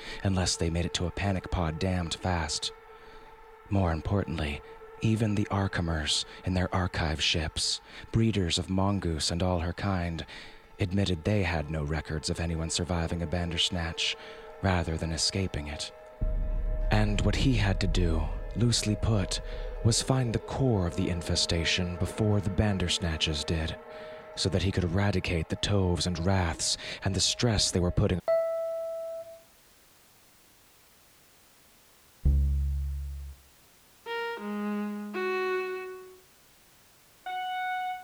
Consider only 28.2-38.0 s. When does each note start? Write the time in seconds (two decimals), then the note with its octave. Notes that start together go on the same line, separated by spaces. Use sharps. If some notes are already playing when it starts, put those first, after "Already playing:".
28.28 E5
32.25 C#2
34.07 A#4
34.41 G#3
35.15 F#4
37.27 F#5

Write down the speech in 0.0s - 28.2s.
unless they made it to a panic pod damned fast. More importantly, even the Arkhamers in their archive ships, breeders of mongoose and all her kind, admitted they had no records of anyone surviving a Bandersnatch rather than escaping it. And what he had to do, loosely put, was find the core of the infestation before the Bandersnatches did, so that he could eradicate the Toves and Wraths and the stress they were putting